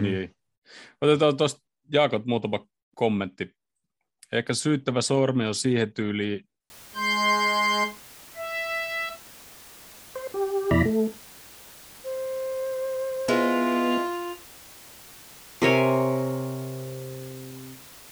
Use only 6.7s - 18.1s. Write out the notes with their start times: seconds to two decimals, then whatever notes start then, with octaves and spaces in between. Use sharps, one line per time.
6.95 G#3 C6 G6
8.36 E5
10.15 C5
10.34 G4
10.71 F2 B2 E4 D5 A#5 B5
10.85 A3
12.04 C5
13.28 G#3 B3 E4 F4
15.62 C3 A#4 C#5 G#5